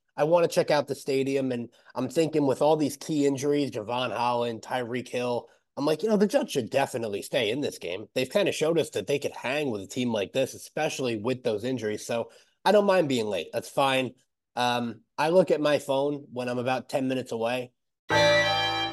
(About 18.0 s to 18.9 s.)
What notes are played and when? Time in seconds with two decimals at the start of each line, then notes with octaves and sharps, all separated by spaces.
18.10 A1 D5 A5 G6 B6
18.43 G5